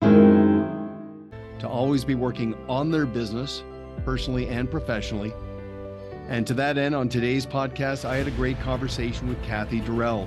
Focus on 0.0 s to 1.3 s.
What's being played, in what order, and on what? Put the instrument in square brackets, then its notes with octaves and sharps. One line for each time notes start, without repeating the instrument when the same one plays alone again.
[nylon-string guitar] F#2 D#3 G#3 C4 E4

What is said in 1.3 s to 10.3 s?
to always be working on their business, personally and professionally. And to that end, on today's podcast, I had a great conversation with Cathi Durrell,